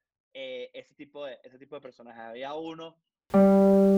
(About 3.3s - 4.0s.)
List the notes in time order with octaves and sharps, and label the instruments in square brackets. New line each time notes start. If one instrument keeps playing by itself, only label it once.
[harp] G3